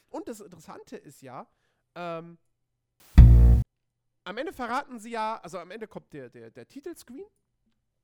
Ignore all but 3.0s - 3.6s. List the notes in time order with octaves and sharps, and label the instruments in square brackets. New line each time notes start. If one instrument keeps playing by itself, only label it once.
[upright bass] A#1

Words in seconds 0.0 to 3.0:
Und das Interessante ist ja, ähm,